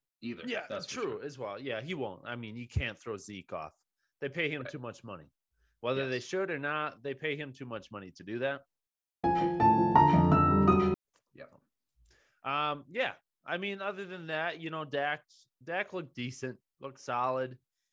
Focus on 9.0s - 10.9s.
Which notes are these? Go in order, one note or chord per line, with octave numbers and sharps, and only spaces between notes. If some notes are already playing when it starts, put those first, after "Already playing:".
F3 G#5
F3
A2 A5
F3
D3 A#5
F2
F2 E6
G3
F#3 D#6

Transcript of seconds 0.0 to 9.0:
either. Yeah, that's that's true sure. as well. Yeah, he won't. I mean, you can't throw Zeke off. They pay him too much money. Whether they should or not, they pay him too much money to do that.